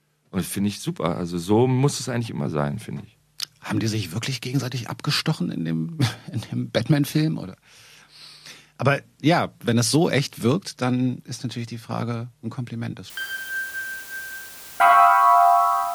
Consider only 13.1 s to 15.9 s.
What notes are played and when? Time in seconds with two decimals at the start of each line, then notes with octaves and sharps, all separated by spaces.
13.17 G6
14.80 F5 G5 B5 C#6 D#6 E6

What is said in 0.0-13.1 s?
und das finde ich super. Also so muss es eigentlich immer sein, finde ich. Haben die sich wirklich gegenseitig abgestochen in dem, in dem Batman-Film? Oder? Aber ja, wenn das so echt wirkt, dann ist natürlich die Frage ein Kompliment, das